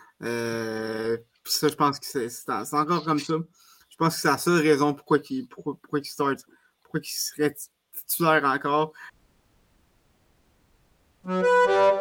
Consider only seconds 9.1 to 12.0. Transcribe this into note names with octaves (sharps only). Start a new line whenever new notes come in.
F#3
B4
G3